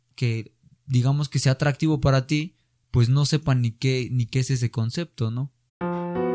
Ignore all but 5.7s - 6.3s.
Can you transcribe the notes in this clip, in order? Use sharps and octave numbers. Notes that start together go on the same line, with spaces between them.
F3
B3 F#4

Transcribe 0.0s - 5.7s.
que digamos que sea atractivo para ti, pues no sepa ni qué, ni qué es ese concepto, ¿no?